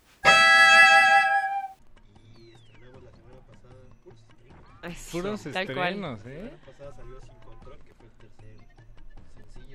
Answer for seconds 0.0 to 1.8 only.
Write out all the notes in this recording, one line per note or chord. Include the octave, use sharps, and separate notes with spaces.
E5 G5 G#6